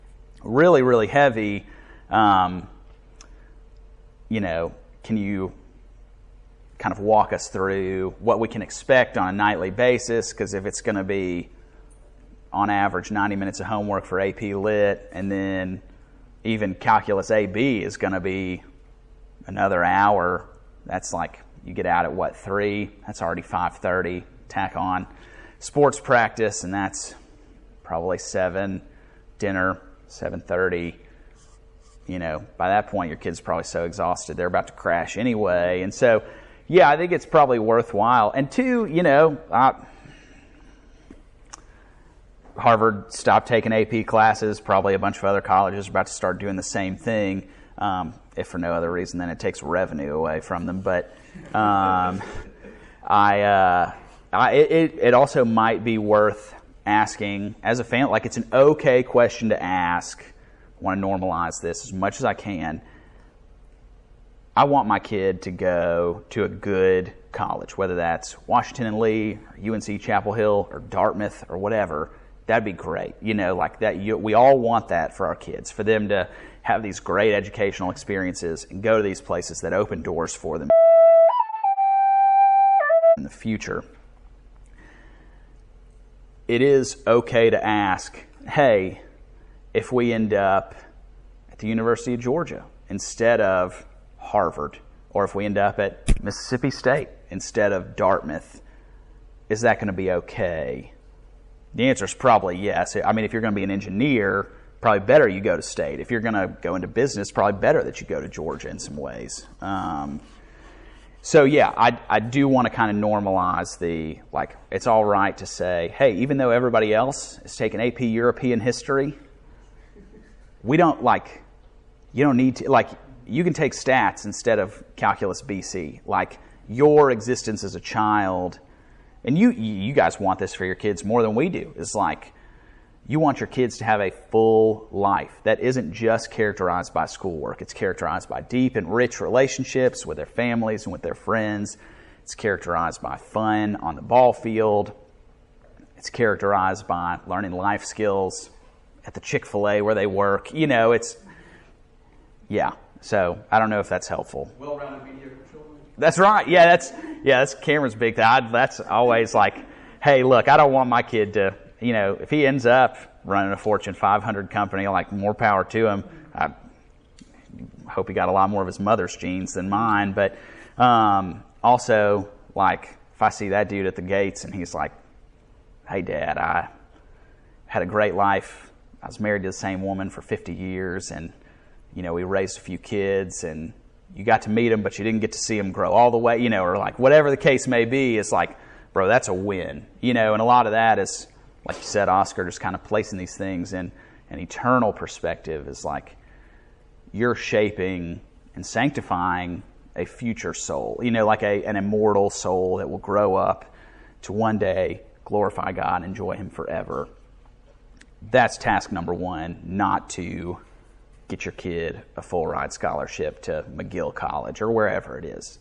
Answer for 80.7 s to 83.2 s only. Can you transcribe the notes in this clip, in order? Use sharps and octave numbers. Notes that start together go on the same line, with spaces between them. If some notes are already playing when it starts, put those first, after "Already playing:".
Already playing: E5
B5
A5
A5
G5
G5
D5
E5
E5